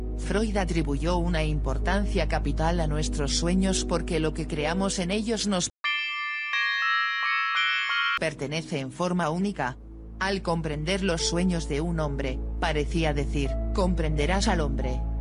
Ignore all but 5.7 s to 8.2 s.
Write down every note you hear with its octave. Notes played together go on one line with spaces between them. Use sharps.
D6 A6 C7 D7 G7
C#6 G#6 A#6 D7 E7 G7
E6
C#6 D6 C#7
D6 F#6 C7 D7 G7
C#6 F6 F#7 G7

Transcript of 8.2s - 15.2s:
pertenece en forma única. Al comprender los sueños de un hombre, parecía decir, comprenderás al hombre.